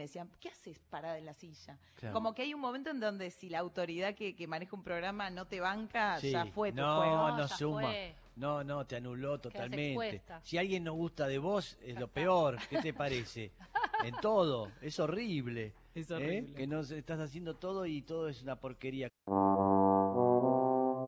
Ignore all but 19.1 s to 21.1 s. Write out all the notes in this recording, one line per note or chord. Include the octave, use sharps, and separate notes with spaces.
G2
G2
B2
C3